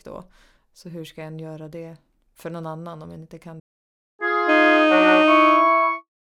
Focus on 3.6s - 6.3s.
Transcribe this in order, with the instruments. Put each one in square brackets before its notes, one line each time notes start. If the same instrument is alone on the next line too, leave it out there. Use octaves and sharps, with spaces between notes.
[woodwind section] F4 G#4
[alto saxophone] D#4
[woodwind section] F#3 D4 F#4
E4 C#6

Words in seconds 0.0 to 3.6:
då. Så hur ska en göra det för någon annan om en inte kan